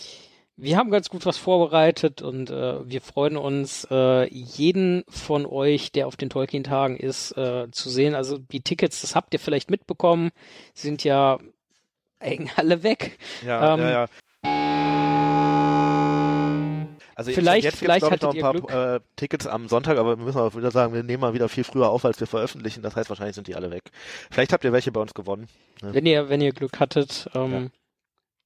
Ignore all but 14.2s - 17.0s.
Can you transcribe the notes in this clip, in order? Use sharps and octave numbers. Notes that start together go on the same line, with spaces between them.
D2 D#3 F#5 G#5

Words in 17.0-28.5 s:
Also vielleicht- jetzt vielleicht gibt's, ich, noch ein paar äh, Tickets am Sonntag, aber wir müssen auch wieder sagen, wir nehmen mal wieder viel früher auf, als wir veröffentlichen. Das heißt, wahrscheinlich sind die alle weg. Vielleicht habt ihr welche bei uns gewonnen. wenn ihr, wenn ihr Glück hattet. Ähm,